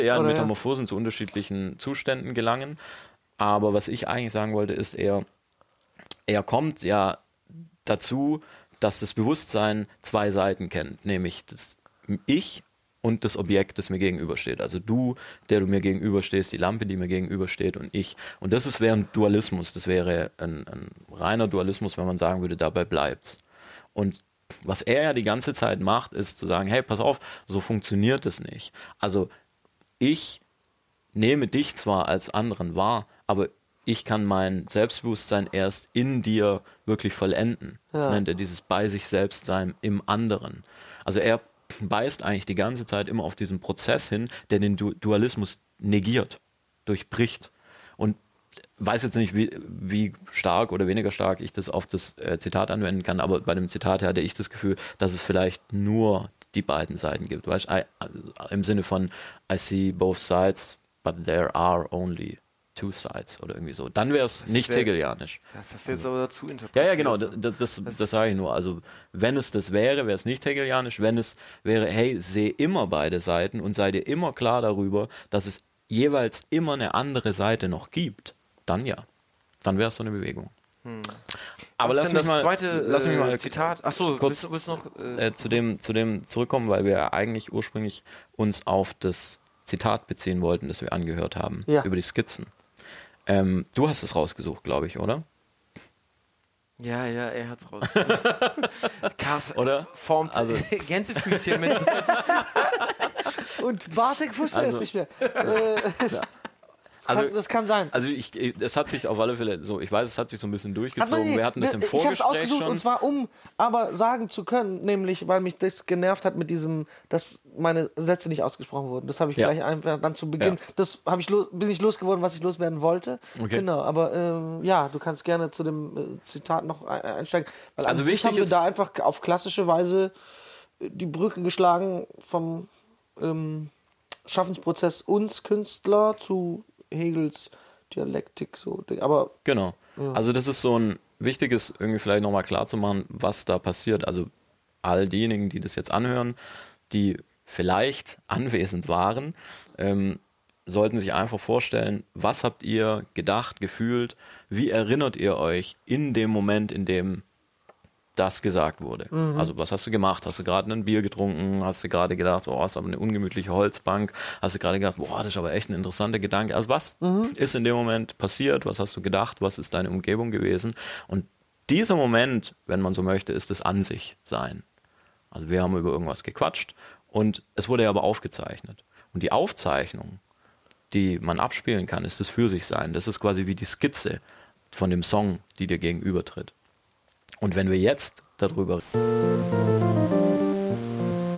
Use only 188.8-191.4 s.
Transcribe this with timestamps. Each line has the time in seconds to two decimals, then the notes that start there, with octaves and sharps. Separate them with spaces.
188.94 A#2 A4
189.23 F3
189.52 A2 A#4
189.67 A4
189.81 F3 F4
189.96 D#4
190.11 G3 D4
190.40 G3
190.70 A#2
191.00 F3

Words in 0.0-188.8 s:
ja, oder ja. Metamorphosen zu unterschiedlichen Zuständen gelangen. Aber was ich eigentlich sagen wollte, ist eher, er kommt ja dazu, dass das Bewusstsein zwei Seiten kennt, nämlich das Ich und das Objekt, das mir gegenübersteht. Also du, der du mir gegenüberstehst, die Lampe, die mir gegenübersteht und ich. Und das ist wäre ein Dualismus, das wäre ein, ein reiner Dualismus, wenn man sagen würde, dabei bleibt's. Und was er ja die ganze Zeit macht, ist zu sagen, hey, pass auf, so funktioniert es nicht. Also ich nehme dich zwar als anderen wahr, aber ich kann mein Selbstbewusstsein erst in dir wirklich vollenden. Das Ja. nennt er dieses bei sich selbst sein im anderen. Also er beißt eigentlich die ganze Zeit immer auf diesen Prozess hin, der den du Dualismus negiert, durchbricht. Und weiß jetzt nicht, wie, wie stark oder weniger stark ich das auf das äh, Zitat anwenden kann, aber bei dem Zitat hatte ich das Gefühl, dass es vielleicht nur die beiden Seiten gibt. Weißt, I, Im Sinne von I see both sides, but there are only two sides oder irgendwie so. Dann wäre es nicht hegelianisch. Das hast du jetzt aber dazu interpretiert. Ja, ja, genau, so. das, das, das sage ich nur. Also, wenn es das wäre, wäre es nicht hegelianisch. Wenn es wäre, hey, sehe immer beide Seiten und sei dir immer klar darüber, dass es jeweils immer eine andere Seite noch gibt, dann ja. Dann wäre es so eine Bewegung. Aber Was lass mich mal, zweite lass mich äh, mal Zitat. Achso, kurz willst, willst noch. Äh, äh, zu, dem, zu dem zurückkommen, weil wir eigentlich ursprünglich uns auf das Zitat beziehen wollten, das wir angehört haben, Ja. über die Skizzen. Ähm, du hast es rausgesucht, glaube ich, oder? ja, ja, er hat's raus. Kars Oder? formt Also- Gänsefüßchen mit. Und Bartek wusste Also- es nicht mehr. Äh, Also, kann, das kann sein. also ich, es hat sich auf alle Fälle so, ich weiß, es hat sich so ein bisschen durchgezogen. nie- wir hatten das im ich habe es Vorgespräch ausgesucht schon. und zwar um aber sagen zu können, nämlich weil mich das genervt hat mit diesem, dass meine Sätze nicht ausgesprochen wurden. Das habe ich Ja. gleich einfach dann zu Beginn. Ja. Das habe ich bin ich losgeworden, was ich loswerden wollte. Okay. Genau, aber ähm, ja, du kannst gerne zu dem äh, Zitat noch ein- einsteigen. Weil Also wichtig haben wir da einfach auf klassische Weise äh, die Brücke geschlagen vom ähm, Schaffensprozess uns Künstler zu Hegels Dialektik so. Aber Genau. Also das ist so ein wichtiges, irgendwie vielleicht nochmal klar zu machen, was da passiert. Also all diejenigen, die das jetzt anhören, die vielleicht anwesend waren, ähm, sollten sich einfach vorstellen, was habt ihr gedacht, gefühlt, wie erinnert ihr euch in dem Moment, in dem das gesagt wurde. Also was hast du gemacht? Hast du gerade ein Bier getrunken? Hast du gerade gedacht, oh, ist aber eine ungemütliche Holzbank? Hast du gerade gedacht, boah, das ist aber echt ein interessanter Gedanke. Also was ist in dem Moment passiert? Was hast du gedacht? Was ist deine Umgebung gewesen? Und dieser Moment, wenn man so möchte, ist das An sich sein. Also wir haben über irgendwas gequatscht und es wurde ja aber aufgezeichnet. Und die Aufzeichnung, die man abspielen kann, ist das für sich sein. Das ist quasi wie die Skizze von dem Song, die dir gegenübertritt. Und wenn wir jetzt darüber